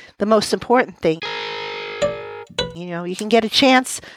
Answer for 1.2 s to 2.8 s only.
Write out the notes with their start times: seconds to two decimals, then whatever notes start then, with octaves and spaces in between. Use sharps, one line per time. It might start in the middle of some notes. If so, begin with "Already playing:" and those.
1.23 G#4 A#4
2.02 D5
2.59 B4